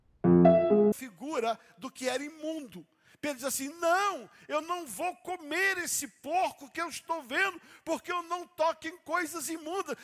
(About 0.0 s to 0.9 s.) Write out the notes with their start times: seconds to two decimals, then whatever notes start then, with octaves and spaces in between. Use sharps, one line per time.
0.24 F2
0.45 E5
0.70 G#3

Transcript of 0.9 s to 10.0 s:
figura do que era imundo. Pedro diz assim: Não, eu não vou comer esse porco que eu estou vendo, porque eu não toco em coisas imundas.